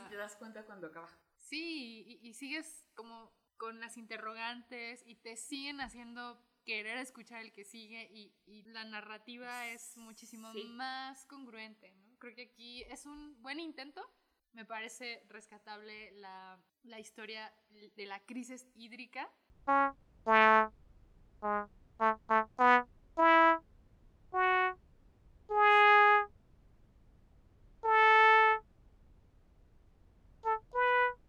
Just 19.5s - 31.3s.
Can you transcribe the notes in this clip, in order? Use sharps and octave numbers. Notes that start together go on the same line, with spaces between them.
C#4
A3
G#3
A3
A3
B3
E4
F#4
G#4
A4
A4
B4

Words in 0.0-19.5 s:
Ahí te das cuenta cuando acaba. Sí, y, y, sigues como con las interrogantes y te siguen haciendo querer escuchar el que sigue y, y la narrativa es muchísimo sí. más congruente, ¿no? Creo que aquí es un buen intento, Me parece rescatable la, la historia de la crisis hídrica.